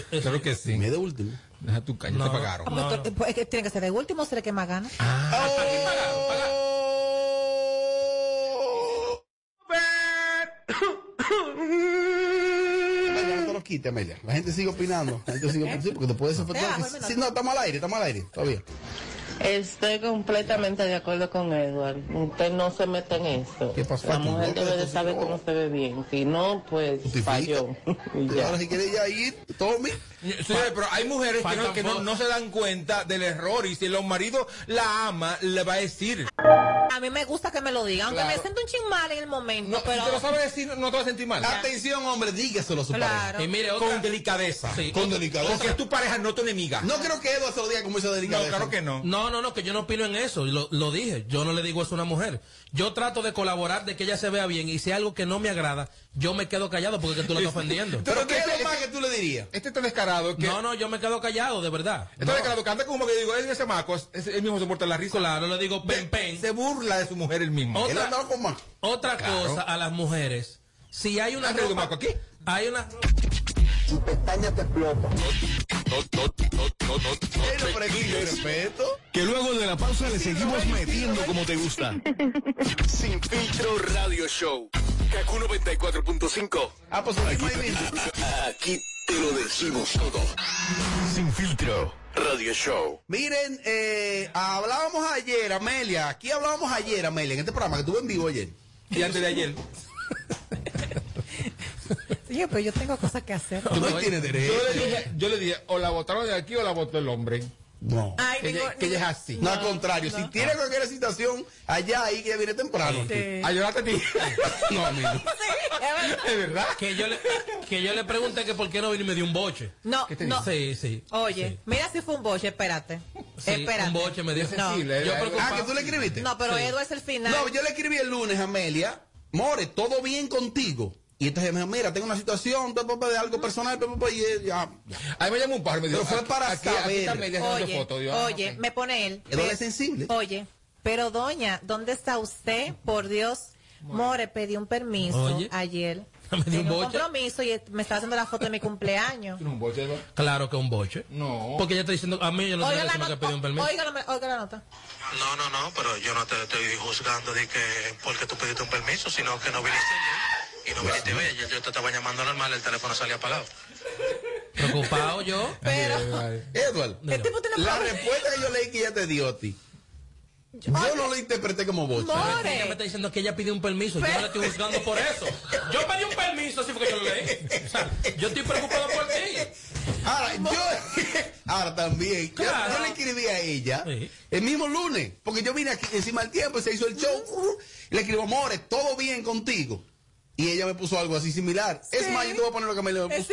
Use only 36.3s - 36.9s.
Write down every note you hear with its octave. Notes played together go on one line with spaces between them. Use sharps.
G#6
D#5
G5